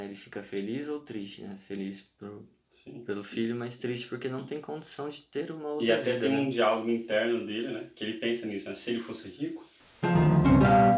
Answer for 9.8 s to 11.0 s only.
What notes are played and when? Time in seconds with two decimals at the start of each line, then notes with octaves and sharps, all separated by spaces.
10.04 F3
10.15 D2 D#3 F3
10.44 C#2 G2 C4 C#4
10.61 B2 G3 F5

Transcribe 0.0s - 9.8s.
Ele fica feliz ou triste, né? Feliz Sim. pelo filho, mas triste porque não tem condição de ter uma outra E até vida, tem né? um diálogo interno dele, né? Que ele pensa nisso, né? Se ele fosse rico,